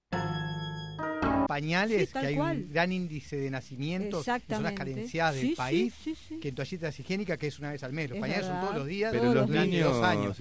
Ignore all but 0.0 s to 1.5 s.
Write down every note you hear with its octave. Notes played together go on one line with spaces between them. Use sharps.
G#1 F3 A4 F#5 A#5 G#6
D#4 A#4
A1 F#2 G3 A3 C#4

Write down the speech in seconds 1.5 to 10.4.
pañales, Sí, que hay cual. un gran índice de nacimientos, personas Exactamente. carenciadas del Sí, país, sí, sí. que en toallitas higiénicas, que es una vez al mes. Los Es pañales son todos los días Pero los durante niños, dos años.